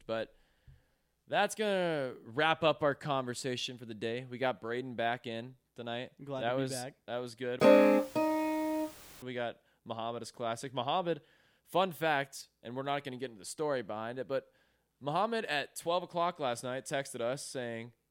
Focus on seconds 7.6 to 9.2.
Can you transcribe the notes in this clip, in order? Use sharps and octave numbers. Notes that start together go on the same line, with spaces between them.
G#3 C4 D4
D#4